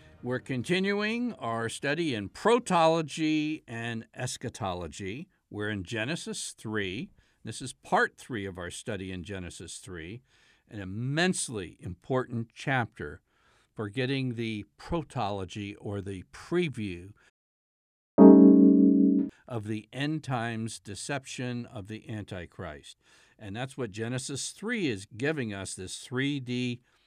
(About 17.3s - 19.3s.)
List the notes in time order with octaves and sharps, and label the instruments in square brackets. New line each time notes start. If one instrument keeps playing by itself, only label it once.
[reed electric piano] G3 A3 C#4 D#4